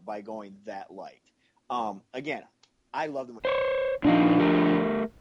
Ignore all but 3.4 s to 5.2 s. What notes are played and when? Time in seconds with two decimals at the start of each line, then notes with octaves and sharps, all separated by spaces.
3.45 C5 C#5
4.05 A#2 F3 D4 D#4 F5
4.39 A3 G4 A#4